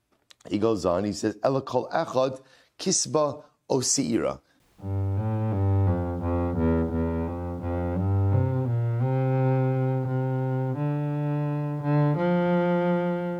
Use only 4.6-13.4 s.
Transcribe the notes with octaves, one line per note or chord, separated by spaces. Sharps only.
G2
A2
G2
F2
F2
E2
E2
F2
F2
G2
C3
A#2
C3
C3
D3
D3
F3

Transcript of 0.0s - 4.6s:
He goes on, he says, Elakol echad kisba osiira.